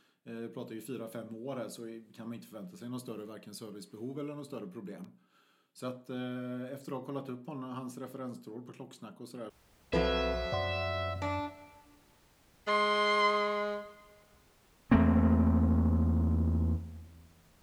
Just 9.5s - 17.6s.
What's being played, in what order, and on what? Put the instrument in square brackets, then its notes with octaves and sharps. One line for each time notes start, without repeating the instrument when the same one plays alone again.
[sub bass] B1 [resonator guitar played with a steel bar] F2 F3 F#3 [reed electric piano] C4 A4 B4 [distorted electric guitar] E5
[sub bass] F#2 [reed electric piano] D5 F#5 C6
[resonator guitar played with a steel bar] D4
[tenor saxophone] G#3 [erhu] C6
[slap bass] E2 A3 A#3 C4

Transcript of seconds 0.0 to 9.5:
vi pratar ju 4-5 år här, så kan man inte förvänta sig någon större varken servicebehov eller något större problem. Så att eh, efter att ha kollat upp honom, hans referenstråd på klocksnack och sådär